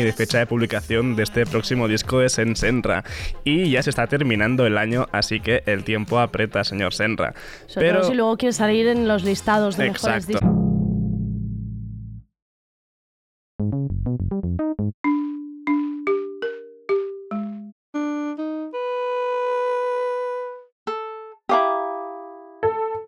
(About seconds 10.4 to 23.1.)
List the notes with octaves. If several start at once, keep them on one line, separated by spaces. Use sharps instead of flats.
A1 C#3 F3 G#3
G#2
C#3
F#1
B2
F#1
G3
F2
D#4
G#2
D4
D4
G4
A#4
G4
G#3
D4
D#4
B4
A4
E4 G4 F5 A#5 D6 D#6
A4